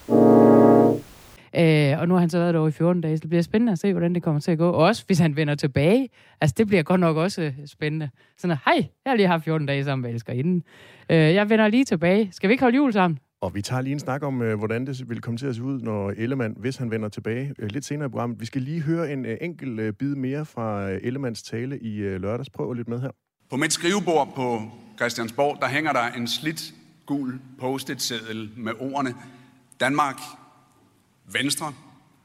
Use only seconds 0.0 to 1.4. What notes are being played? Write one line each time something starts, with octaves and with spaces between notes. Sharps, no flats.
A#2 D3 A#3 C#4 D#4 G#4